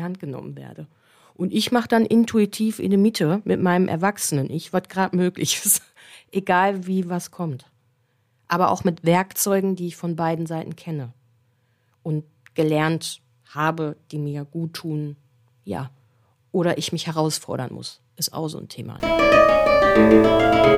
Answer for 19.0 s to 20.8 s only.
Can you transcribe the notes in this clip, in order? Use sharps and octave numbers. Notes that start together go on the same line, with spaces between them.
E4
D5
D#5
C#4
D5
G4
A2
A2
E4
F5
E4
C#3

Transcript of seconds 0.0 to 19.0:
Hand genommen werde. Und ich mache dann intuitiv in der Mitte mit meinem Erwachsenen-Ich, was gerade möglich ist, egal wie was kommt. Aber auch mit Werkzeugen, die ich von beiden Seiten kenne und gelernt habe, die mir gut tun, ja. Oder ich mich herausfordern muss. Ist auch so ein Thema,